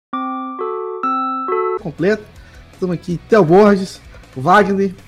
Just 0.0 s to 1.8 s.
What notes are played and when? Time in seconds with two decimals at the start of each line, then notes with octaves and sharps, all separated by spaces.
0.13 C4 D6
0.59 F#4 A4
1.03 C4 E6
1.48 F#4 A4